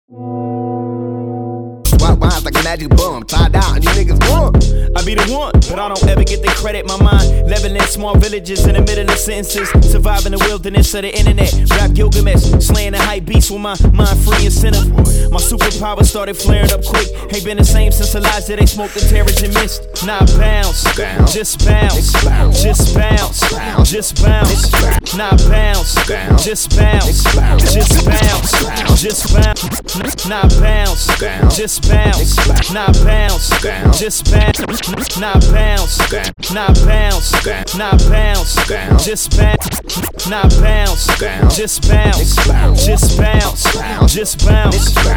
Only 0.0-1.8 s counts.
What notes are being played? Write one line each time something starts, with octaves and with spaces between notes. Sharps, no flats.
A#2 B3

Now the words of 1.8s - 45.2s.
Swap wines like a magic bum. Tie down, you niggas gone. I be the one, but I don't ever get the credit. My mind leveling small villages in the middle of sentences. Surviving the wilderness of the internet. Rap Gilgamesh, slaying the hype beats with my mind free and center. My superpower started flaring up quick. Ain't been the same since Elijah. They smoked the terrors and mist. Not bounce, just bounce, just bounce, just bounce. Not bounce, just bounce, just bounce, just bounce. Not bounce, just bounce, not bounce, just bounce, not bounce, not bounce, not bounce, just bounce, not bounce, just bounce, just bounce, just bounce,